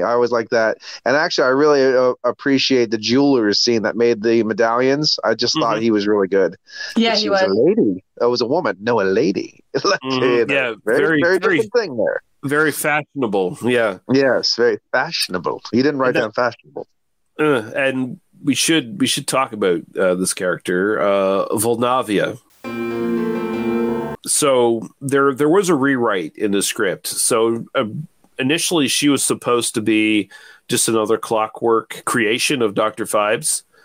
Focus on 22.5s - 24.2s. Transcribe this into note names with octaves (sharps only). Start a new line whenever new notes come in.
A#2 C4
A#2
A#3
F3
F3 A3
A3 C4
A#2 C4
A#3
D2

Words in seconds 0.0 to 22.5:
I always like that, and actually, I really uh, appreciate the jewelers scene that made the medallions. I just thought Mhm. he was really good. Yeah, she he was, was. a lady. It was a woman, no, a lady. like, Mhm. you know, Yeah, very, very- very, very- different thing there. Very fashionable. Yeah. Yes, very fashionable. He didn't write And down fashionable. Uh, and we should we should talk about uh, this character, uh, Vulnavia.